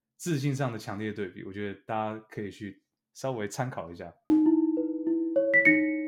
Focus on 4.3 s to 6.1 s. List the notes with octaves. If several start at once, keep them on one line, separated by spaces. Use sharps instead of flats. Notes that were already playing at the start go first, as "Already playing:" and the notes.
Already playing: D#4
E4
B4
E4
C#5
B6
D#4 A#6 C#7